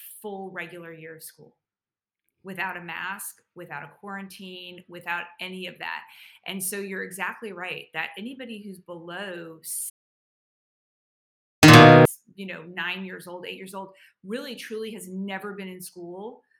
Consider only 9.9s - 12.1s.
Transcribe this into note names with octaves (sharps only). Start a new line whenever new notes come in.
D#3
A#2
B2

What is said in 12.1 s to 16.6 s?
you know, nine years old, eight years old, really truly has never been in school